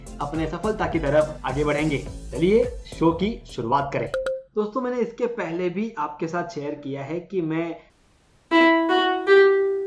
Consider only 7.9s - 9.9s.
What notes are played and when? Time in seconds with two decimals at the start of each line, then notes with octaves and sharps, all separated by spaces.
8.51 E4
8.89 F#4
9.27 G4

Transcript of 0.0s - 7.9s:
अपने सफलता की तरफ़ आगे बढ़ेंगे। चलिए शो की शुरुआत करें। दोस्तों, मैंने इसके पहले भी आपके साथ शेयर किया है कि मैं